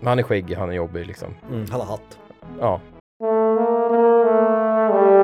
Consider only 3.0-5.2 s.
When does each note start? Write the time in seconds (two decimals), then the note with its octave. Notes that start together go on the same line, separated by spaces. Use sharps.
3.22 A3
3.56 A#3
3.90 A#3
4.23 A3
4.91 G3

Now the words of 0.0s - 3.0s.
Men han är skäggig, han är jobbig liksom. Mm, han har hatt. Ja,